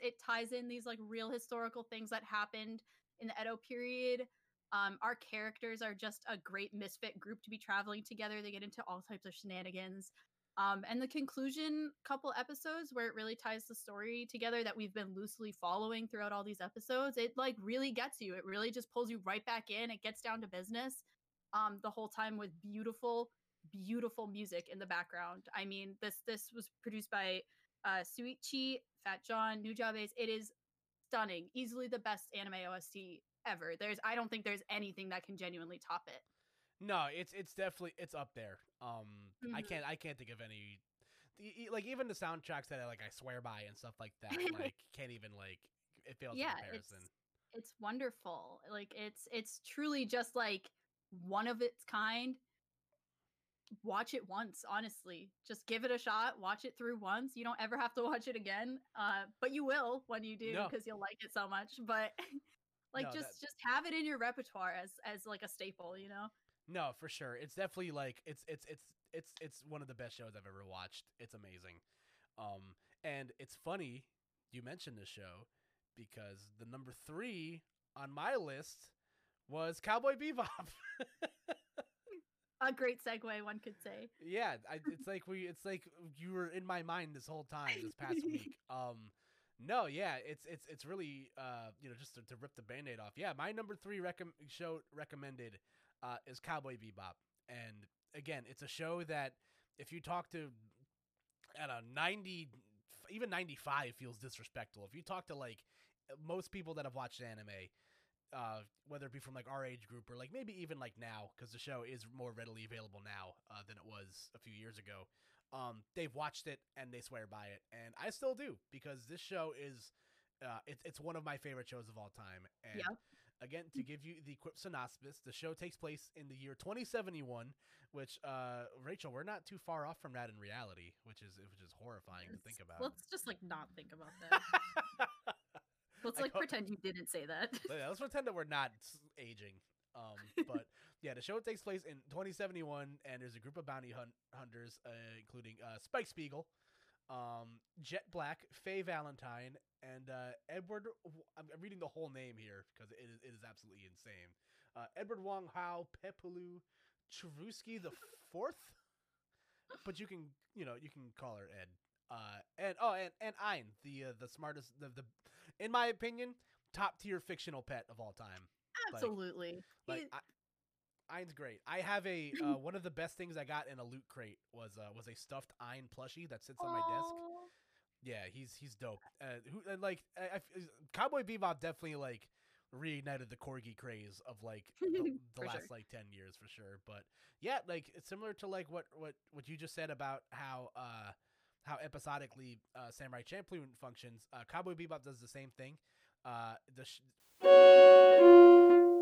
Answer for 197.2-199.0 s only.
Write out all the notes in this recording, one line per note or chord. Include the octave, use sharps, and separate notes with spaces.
F#4 C#5
F4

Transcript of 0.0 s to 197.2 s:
It ties in these like real historical things that happened in the edo period. Um, our characters are just a great misfit group to be traveling together. They get into all types of shenanigans. Um, and the conclusion couple episodes where it really ties the story together that we've been loosely following throughout all these episodes, it like really gets you. It really just pulls you right back in. It gets down to business um, the whole time with beautiful, beautiful music in the background. I mean, this this was produced by uh, Tsutchie, Fat Jon, New Nujabes. It is stunning, easily the best anime OST ever. There's I don't think there's anything that can genuinely top it. No, it's it's definitely it's up there. Um, I Mhm. can't I can't think of any, the, like even the soundtracks that I like I swear by and stuff like that. Like can't even like it fails Yeah, comparison. it's it's wonderful. Like it's it's truly just like one of its kind. Watch it once, honestly. Just give it a shot. Watch it through once. You don't ever have to watch it again. Uh, but you will when you do No. because you'll like it so much. But Like No, just just have it in your repertoire as as like a staple, you know. No, for sure. It's definitely like it's it's it's it's it's one of the best shows I've ever watched. It's amazing. Um and it's funny you mentioned this show because the number 3 on my list was Cowboy Bebop. A great segue, one could say. yeah, I, it's like we it's like you were in my mind this whole time this past week. Um no, yeah, it's it's it's really uh you know just to, to rip the band-aid off. Yeah, my number 3 recom- show recommended uh is Cowboy Bebop. And again, it's a show that if you talk to I don't know, 90 even 95 feels disrespectful. If you talk to like most people that have watched anime, uh, whether it be from like our age group or like maybe even like now, because the show is more readily available now uh, than it was a few years ago. Um, they've watched it and they swear by it, and I still do because this show is, uh, it's it's one of my favorite shows of all time. And Yeah. Again, to give you the quick synopsis, the show takes place in the year 2071, which uh, Rachel, we're not too far off from that in reality, which is which is horrifying to think about. Let's just like not think about that. Let's like pretend you didn't say that. Yeah, let's pretend that we're not aging. Um, but yeah, the show takes place in 2071, and there's a group of bounty hunt- hunters, uh, including uh, Spike Spiegel, um, Jet Black, Faye Valentine, and uh, Edward. I'm reading the whole name here because it is, it is absolutely insane. Uh, Edward Wong Hau Pepelu Tivrusky the fourth, but you can you know you can call her Ed. Uh, and oh, and and Ein, the uh, the smartest, the the, in my opinion, top tier fictional pet of all time. Absolutely. Like He- I, Ein's great. I have a uh, one of the best things I got in a loot crate was uh, was a stuffed Ein plushie that sits on my desk. Yeah, he's he's dope. Uh, who and like I, I Cowboy Bebop definitely like reignited the corgi craze of like the, the last sure. like 10 years for sure but yeah like it's similar to like what what what you just said about how uh how episodically uh samurai champloo functions uh cowboy bebop does the same thing uh the sh-